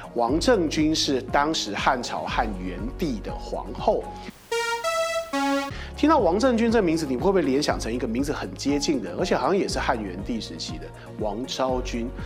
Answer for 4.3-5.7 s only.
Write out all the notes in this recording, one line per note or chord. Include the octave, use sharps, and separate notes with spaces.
A#4
E5
C#4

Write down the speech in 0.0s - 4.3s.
王政君是当时汉朝汉元帝的皇后。